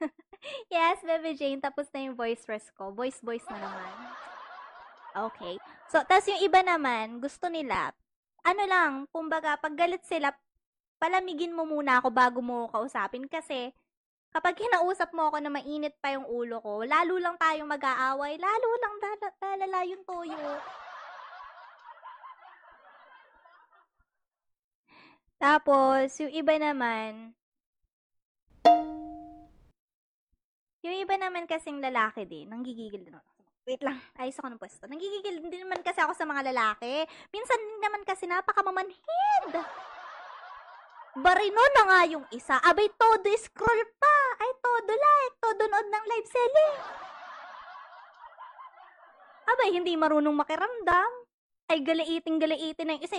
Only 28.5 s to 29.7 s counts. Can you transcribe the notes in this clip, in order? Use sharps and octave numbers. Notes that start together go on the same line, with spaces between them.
D#4 F5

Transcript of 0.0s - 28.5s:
yes, Bebe Jane, tapos na yung voice rest ko. Voice, voice na naman. Okay. So, tas yung iba naman, gusto nila, ano lang, kumbaga, pag galit sila, palamigin mo muna ako bago mo kausapin kasi kapag kinausap mo ako na mainit pa yung ulo ko, lalo lang tayong mag-aaway, lalo lang dala- lalala yung toyo. Tapos, yung iba naman,